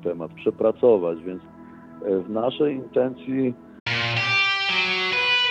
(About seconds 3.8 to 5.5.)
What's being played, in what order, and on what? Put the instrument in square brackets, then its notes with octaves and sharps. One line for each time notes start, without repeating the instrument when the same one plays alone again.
[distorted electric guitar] A#2
G4
F#3
B4